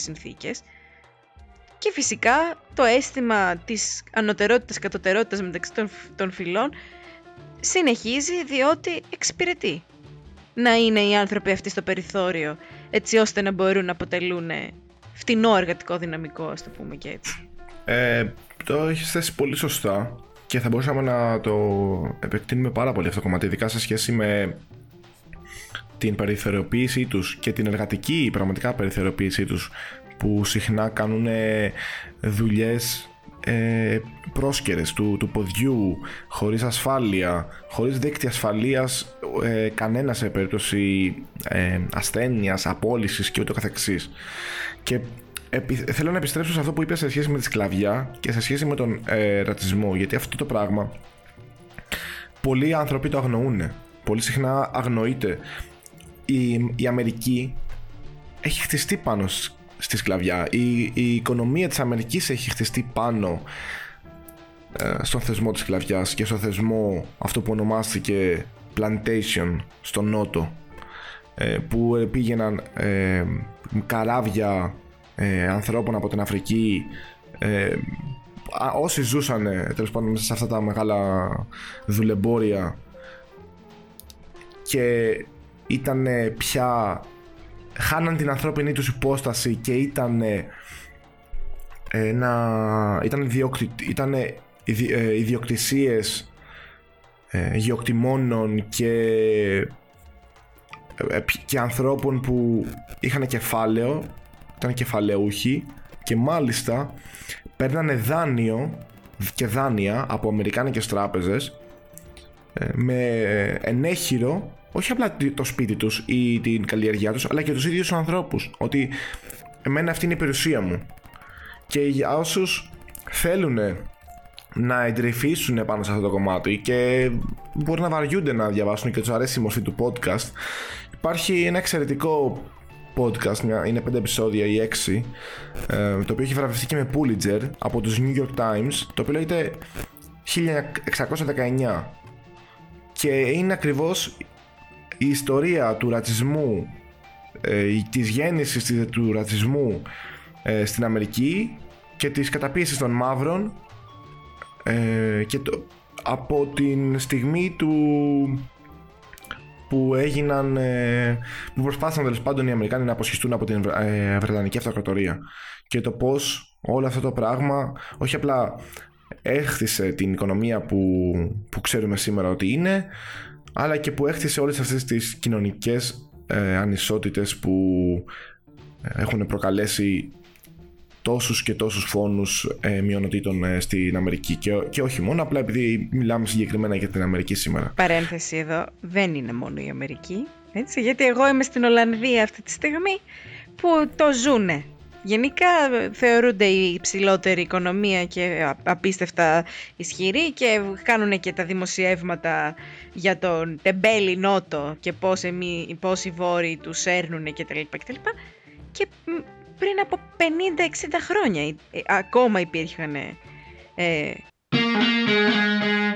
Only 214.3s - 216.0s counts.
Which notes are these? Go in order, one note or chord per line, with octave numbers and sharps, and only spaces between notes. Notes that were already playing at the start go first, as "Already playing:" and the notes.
A#3
G#3
A#3
G#3
A#3
G#3
G#3